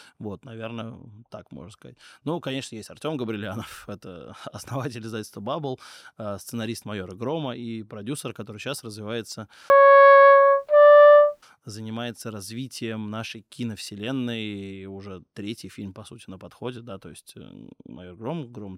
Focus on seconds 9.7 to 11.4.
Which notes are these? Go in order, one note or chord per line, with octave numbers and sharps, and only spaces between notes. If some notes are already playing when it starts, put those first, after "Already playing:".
Already playing: C#5
D5